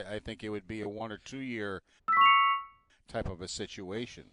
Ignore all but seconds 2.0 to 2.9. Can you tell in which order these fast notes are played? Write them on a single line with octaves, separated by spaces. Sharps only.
E6 B6 C#6 F7 C#7